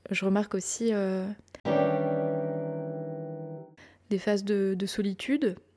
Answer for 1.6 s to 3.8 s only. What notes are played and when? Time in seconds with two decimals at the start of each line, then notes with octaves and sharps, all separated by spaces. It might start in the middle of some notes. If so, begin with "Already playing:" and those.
1.65 D#3 E3 G3 C#4 D4 G4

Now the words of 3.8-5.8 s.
des phases de, solitude